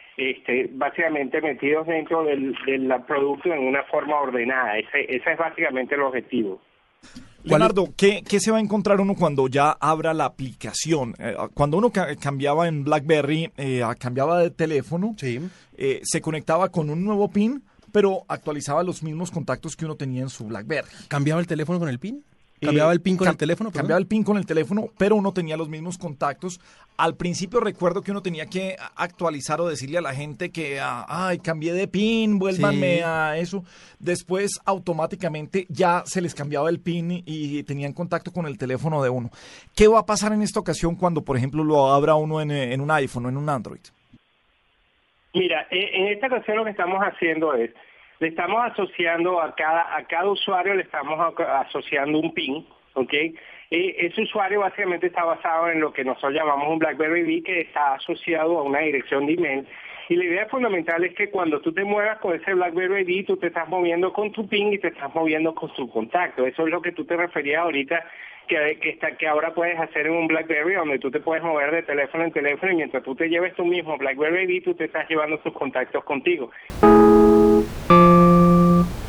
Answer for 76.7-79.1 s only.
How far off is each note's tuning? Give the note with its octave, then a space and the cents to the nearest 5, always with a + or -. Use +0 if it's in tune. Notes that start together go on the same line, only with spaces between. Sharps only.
A3 +0 E4 +0 G#4 +0
F3 +0 D6 +0